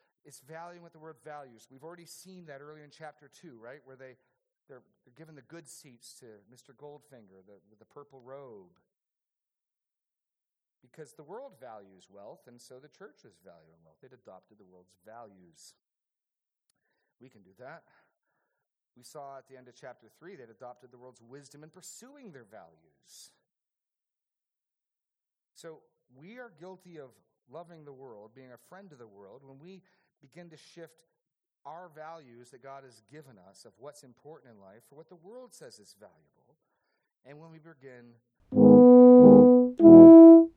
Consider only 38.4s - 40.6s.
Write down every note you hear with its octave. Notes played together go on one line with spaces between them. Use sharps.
G#2 D#3 G#3 B3
D#2 D#3 G#3
E2 B2 G#3 E4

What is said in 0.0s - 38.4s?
It's valuing what the word values. We've already seen that earlier in chapter 2, right? Where they, they're, they're given the good seats to Mr. Goldfinger, the, the purple robe. Because the world values wealth, and so the church was valuing wealth. They'd adopted the world's values. We can do that. We saw at the end of chapter 3 they'd adopted the world's wisdom in pursuing their values. So we are guilty of loving the world, being a friend to the world, when we begin to shift our values that God has given us of what's important in life for what the world says is valuable, and when we begin